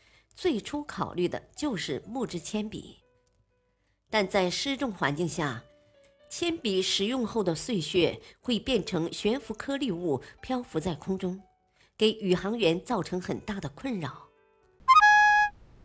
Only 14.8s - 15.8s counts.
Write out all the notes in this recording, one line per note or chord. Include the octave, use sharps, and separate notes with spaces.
C6
D#6
G#5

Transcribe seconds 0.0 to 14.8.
最初考虑的就是木质铅笔，但在失重环境下，铅笔使用后的碎屑会变成悬浮颗粒物，漂浮在空中，给宇航员造成很大的困扰。